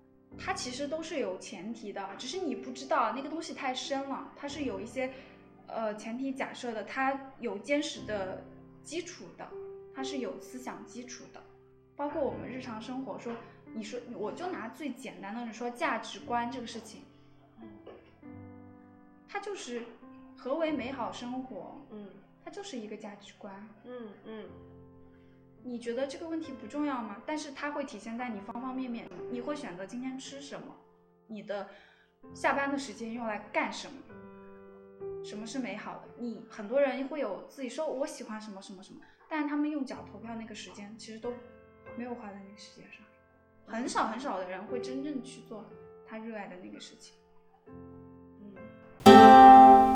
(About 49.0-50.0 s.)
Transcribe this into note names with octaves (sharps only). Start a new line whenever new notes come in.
A3 C4 G4 E5 G5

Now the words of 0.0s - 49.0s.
它其实都是有前提的，只是你不知道那个东西太深了，它是有一些呃前提假设的，它有坚实的基础的，它是有思想基础的。包括我们日常生活说，你说我就拿最简单的，你说价值观这个事情，它就是何为美好生活，嗯它就是一个价值观。嗯嗯你觉得这个问题不重要吗？但是它会体现在你方方面面，你会选择今天吃什么，你的下班的时间用来干什么，什么是美好的？你很多人会有自己说我喜欢什么什么什么，但是他们用脚投票那个时间其实都没有花在那个世界上，很少很少的人会真正去做他热爱的那个事情。嗯